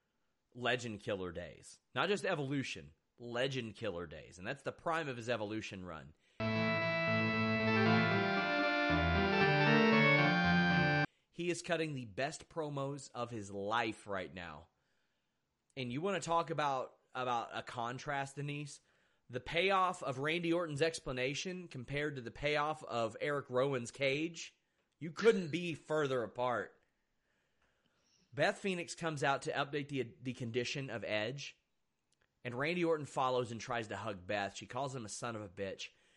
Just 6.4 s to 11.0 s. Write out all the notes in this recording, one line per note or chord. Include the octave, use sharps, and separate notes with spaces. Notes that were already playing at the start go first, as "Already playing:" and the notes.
Already playing: A2 E4
E3
E3
A2
A2
A2
A4
G4
E3 F4
G3
D4
D4
E2
G3
A4
D3 G4
A4
A3 A#4
D3 C#5
F3 G5
F2
D3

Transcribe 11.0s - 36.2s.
He is cutting the best promos of his life right now. And you want to talk about about a contrast, Denise? The payoff of Randy Orton's explanation compared to the payoff of Erick Rowan's cage, you couldn't be further apart. Beth Phoenix comes out to update the the condition of Edge, and Randy Orton follows and tries to hug Beth. She calls him a son of a bitch.